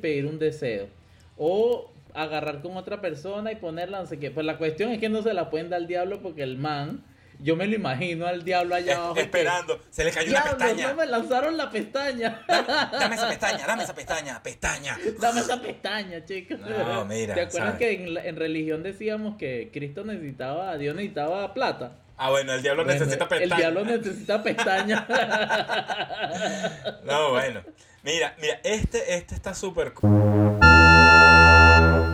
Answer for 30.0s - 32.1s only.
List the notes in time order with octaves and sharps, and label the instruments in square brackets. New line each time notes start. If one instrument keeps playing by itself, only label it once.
[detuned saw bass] G#2
[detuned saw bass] E2 [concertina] A5 F6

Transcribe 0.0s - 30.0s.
pedir un deseo. O agarrar con otra persona y ponerla, no sé qué. Pues la cuestión es que no se la pueden dar al diablo porque el man, yo me lo imagino al diablo allá Es- abajo. que, esperando, se le cayó una Diablo, pestaña. no me lanzaron la pestaña. Dame esa pestaña, dame esa pestaña, pestaña. Dame esa pestaña, chicos. No, mira, ¿Te acuerdas ¿sabes? que en, en religión decíamos que Cristo necesitaba, Dios necesitaba plata? Ah, bueno, el diablo Bueno, necesita pestaña. El diablo necesita pestaña. No, bueno. Mira, mira, este, este está súper.